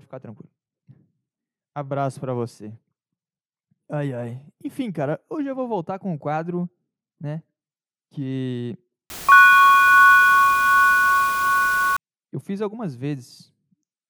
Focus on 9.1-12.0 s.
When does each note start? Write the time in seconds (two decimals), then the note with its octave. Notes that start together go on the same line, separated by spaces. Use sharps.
9.29 C#6 F#6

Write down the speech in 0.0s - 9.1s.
ficar tranquilo. Abraço para você. Ai, ai. Enfim, cara, hoje eu vou voltar com um quadro, né? Que